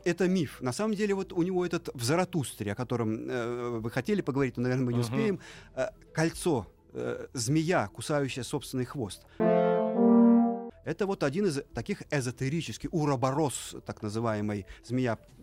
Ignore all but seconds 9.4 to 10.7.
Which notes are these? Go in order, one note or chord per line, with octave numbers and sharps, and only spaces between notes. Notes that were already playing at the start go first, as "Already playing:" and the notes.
Already playing: F3 A3
G3 A#3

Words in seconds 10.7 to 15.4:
Это вот один из таких эзотерических, уроборос, так называемый, змея